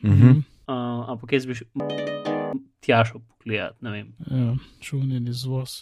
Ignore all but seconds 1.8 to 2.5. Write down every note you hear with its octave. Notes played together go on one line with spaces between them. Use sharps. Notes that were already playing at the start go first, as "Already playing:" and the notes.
Already playing: D3 G#3 B3
D#5
D5
D#5
D#3 G#3 B3 D5